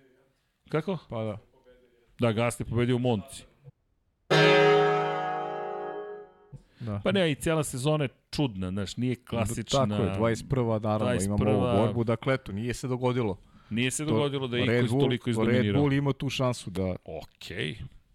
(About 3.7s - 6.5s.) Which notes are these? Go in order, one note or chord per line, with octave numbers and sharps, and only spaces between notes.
D#3 F#3 G#3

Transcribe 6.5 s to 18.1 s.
da. Pa ne, i cijela sezona je čudna, znaš, nije klasična. Tako je, 21. naravno 21.. imamo ovu borbu, dakle eto, nije se dogodilo. Nije se dogodilo da je Red Bull- toliko Red izdominirao. Bull ima tu šansu da Okej.